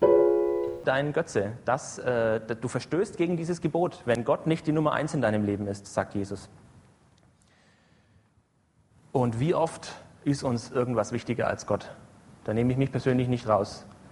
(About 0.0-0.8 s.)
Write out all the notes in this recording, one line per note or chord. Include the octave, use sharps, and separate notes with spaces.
F4 G#4 B4 C#5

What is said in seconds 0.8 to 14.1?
dein Götze. Das, äh, du verstößt gegen dieses Gebot, wenn Gott nicht die Nummer eins in deinem Leben ist, sagt Jesus. Und wie oft ist uns irgendwas wichtiger als Gott? Da nehme ich mich persönlich nicht raus.